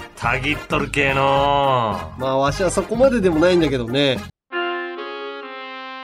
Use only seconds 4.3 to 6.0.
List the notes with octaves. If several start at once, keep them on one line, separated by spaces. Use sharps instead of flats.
C4 F4
C#4 G#4
C4